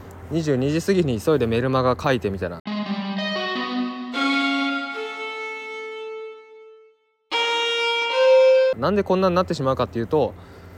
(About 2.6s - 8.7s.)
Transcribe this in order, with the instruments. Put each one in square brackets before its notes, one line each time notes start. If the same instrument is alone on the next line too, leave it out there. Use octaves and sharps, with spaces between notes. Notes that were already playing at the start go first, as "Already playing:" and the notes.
[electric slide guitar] G#3
G3
D#5
F#4
B3
[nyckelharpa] C#4 F5
A4
[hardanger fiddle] A#4
C5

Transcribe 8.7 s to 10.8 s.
なんでこんなになってしまうかっていうと